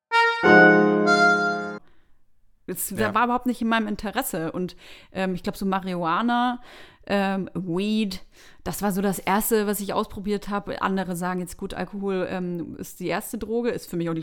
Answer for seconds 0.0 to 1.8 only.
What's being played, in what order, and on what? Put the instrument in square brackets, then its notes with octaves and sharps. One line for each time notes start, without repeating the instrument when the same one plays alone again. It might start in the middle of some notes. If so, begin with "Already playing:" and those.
[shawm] A#4
[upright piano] F3 G#3 D#4 [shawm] F#5
[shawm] F5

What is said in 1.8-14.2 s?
Das Ja. war überhaupt nicht in meinem Interesse. Und ähm, ich glaube, so Marihuana, ähm, Weed, das war so das Erste, was ich ausprobiert habe. Andere sagen jetzt, gut, Alkohol ähm, ist die erste Droge, ist für mich auch die